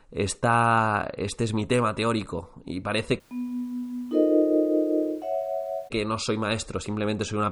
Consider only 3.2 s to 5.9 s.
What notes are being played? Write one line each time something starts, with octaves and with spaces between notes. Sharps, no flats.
B3
D#4 F4 A4 A#4 C5 D#5
C#5 E5 F#5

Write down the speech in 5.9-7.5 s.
que no soy maestro, simplemente soy una